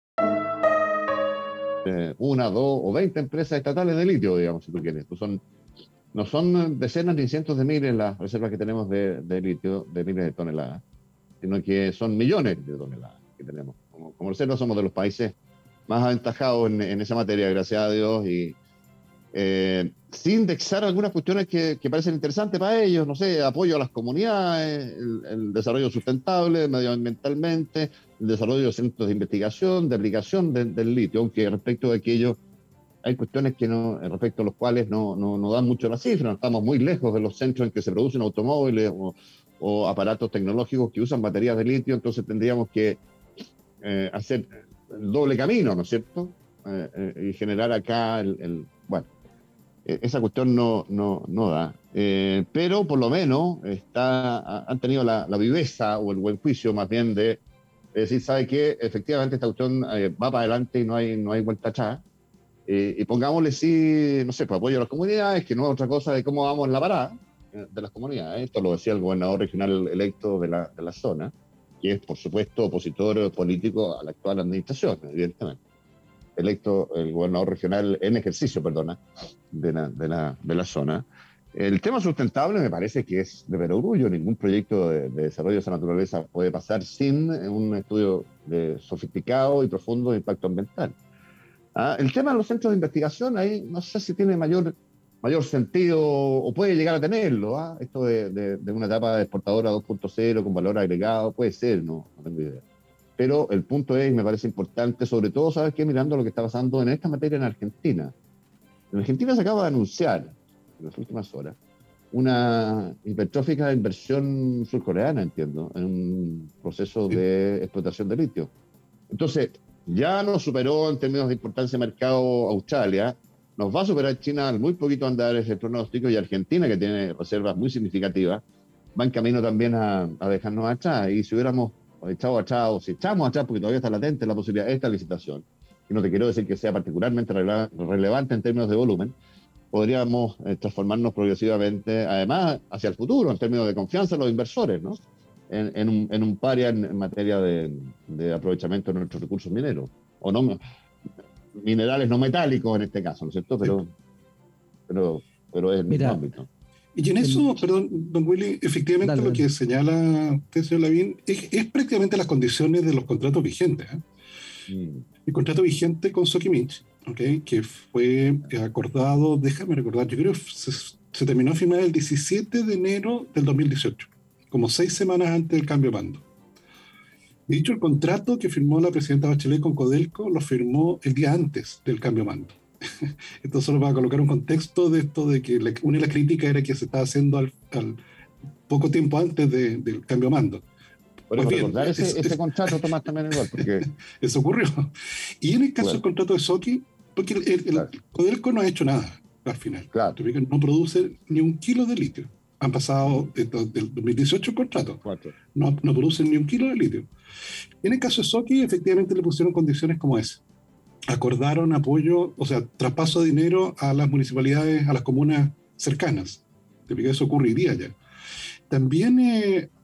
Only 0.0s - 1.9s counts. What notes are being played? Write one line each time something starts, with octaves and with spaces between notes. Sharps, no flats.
G#2 D#3 A3 E5
D#5
C#5